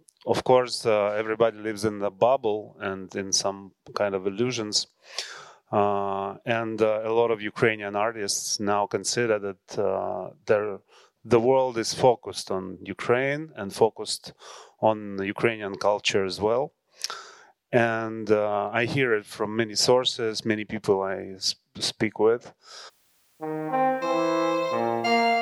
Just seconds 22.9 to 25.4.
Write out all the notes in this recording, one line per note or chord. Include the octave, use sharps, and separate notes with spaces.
D#3
C4
E3 C5
A#2
A#3 F5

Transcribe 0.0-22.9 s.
of course, uh, everybody lives in a bubble and in some kind of illusions. Uh, and uh, a lot of Ukrainian artists now consider that uh, the world is focused on Ukraine and focused on Ukrainian culture as well. And uh, I hear it from many sources, many people I sp- speak with.